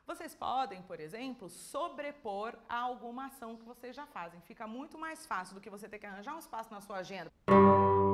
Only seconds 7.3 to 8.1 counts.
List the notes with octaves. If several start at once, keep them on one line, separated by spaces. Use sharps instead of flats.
G2 G3